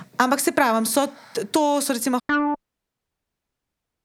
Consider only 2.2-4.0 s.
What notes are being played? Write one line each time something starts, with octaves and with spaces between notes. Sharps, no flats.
D4